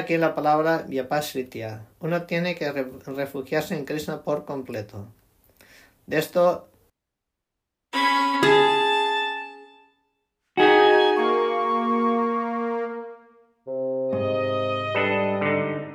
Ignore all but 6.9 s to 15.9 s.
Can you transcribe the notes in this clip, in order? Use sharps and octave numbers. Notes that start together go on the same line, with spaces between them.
C#4 B5
G#4 A5
D#4 F#4 G#4 G#5
A#3 C#6
C3
G#2 D#5
G3 D4 A4 B4
D3 D#4